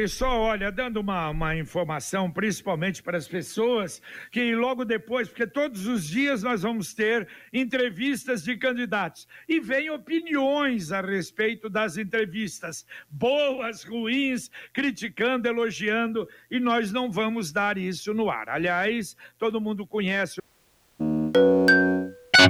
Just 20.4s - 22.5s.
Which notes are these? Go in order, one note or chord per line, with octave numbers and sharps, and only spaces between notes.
D#2
F#2 B4
G6
F#2 F#5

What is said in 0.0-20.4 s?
E só, olha, dando uma, uma informação, principalmente para as pessoas, que logo depois, porque todos os dias nós vamos ter entrevistas de candidatos. E vem opiniões a respeito das entrevistas, boas, ruins, criticando, elogiando, e nós não vamos dar isso no ar. Aliás, todo mundo conhece